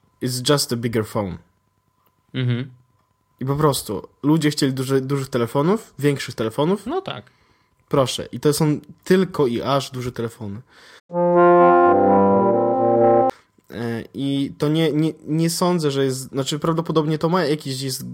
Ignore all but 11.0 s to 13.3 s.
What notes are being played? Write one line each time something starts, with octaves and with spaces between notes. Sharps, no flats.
F3
F4
C4
G2
G3
A#2
C4
A#2
C4